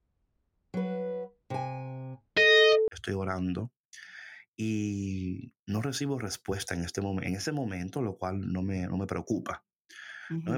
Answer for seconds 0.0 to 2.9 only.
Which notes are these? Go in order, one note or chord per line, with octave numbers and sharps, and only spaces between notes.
F#3 B4
C3 G#5
A4 D#5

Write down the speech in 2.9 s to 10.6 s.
estoy orando y no recibo respuesta en, este en ese momento, lo cual no me, no me preocupa. no,